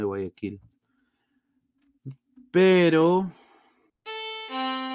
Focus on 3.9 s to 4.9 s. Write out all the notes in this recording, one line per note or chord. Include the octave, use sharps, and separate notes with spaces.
A4
C4 G5